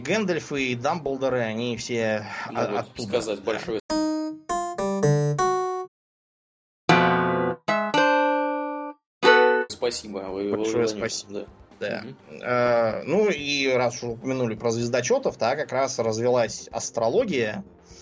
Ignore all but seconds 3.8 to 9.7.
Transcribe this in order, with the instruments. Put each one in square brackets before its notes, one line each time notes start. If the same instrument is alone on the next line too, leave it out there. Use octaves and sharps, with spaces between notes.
[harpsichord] D#4
F4
G3
D3
F#4
[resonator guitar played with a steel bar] F2 B2 F3 A3 B3
G#3 E5
D4 C5
B3 F#4 G4 A4 B4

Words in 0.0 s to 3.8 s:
Гэндальфы и Дамблдоры, они все Могут оттуда. сказать большое